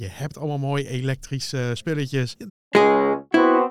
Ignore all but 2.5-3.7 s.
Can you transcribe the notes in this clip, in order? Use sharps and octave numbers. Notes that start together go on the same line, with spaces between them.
C#2 G#3 C#4 G#4
B3 C4 E4 F#4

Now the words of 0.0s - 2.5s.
Je hebt allemaal mooie elektrische spulletjes.